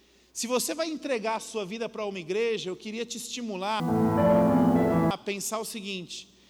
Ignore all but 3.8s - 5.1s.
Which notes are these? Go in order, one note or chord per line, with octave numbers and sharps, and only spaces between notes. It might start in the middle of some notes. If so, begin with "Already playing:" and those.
Already playing: E3 B3 B4
A2
A2
F3 D5
C3
E2
B3
A3 E5
E3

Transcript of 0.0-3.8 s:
Se você vai entregar a sua vida para uma igreja, eu queria te estimular